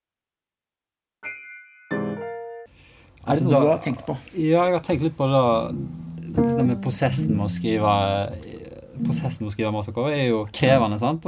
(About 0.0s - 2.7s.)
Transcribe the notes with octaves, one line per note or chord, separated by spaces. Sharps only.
F#6 C7 D7 D#7
G#2 C3 E3 C5 D5 A6
A#4 F5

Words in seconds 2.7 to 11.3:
Er Altså, det noe da- du har tenkt på? Ja, jeg har tenkt litt på det, det med prosessen med å skrive Prosessen med å skrive masteroppgave er jo krevende, sant?